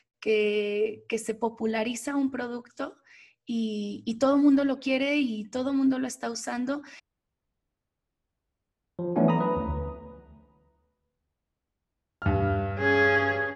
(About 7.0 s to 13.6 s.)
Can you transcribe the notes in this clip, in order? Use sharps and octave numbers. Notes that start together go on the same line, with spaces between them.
F3
E3 F#3 A3 B3 C#4 D4
A#5 B5 D#6
B4
D2
G2 F6
C#4 G#4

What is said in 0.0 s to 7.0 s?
Que, se populariza un producto y, todo el mundo lo quiere y todo el mundo lo está usando